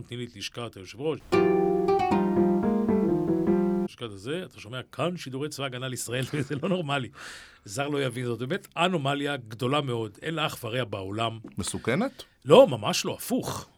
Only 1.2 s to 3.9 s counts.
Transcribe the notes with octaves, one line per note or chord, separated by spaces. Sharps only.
E3 F#3 F4 G4
G4
F#4
F3 G3 D#4 F4
F3 G3
G#3 A#3
G3 A3
E3
D#3 F3
E3 F#3
F3 G3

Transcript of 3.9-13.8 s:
לשכת הזה, אתה שומע כאן שידורי צבא הגנה לישראל, וזה לא נורמלי. זר לא יבין זאת, באמת אנומליה גדולה מאוד, אין לה אח ורע בעולם. מסוכנת? לא, ממש לא, הפוך.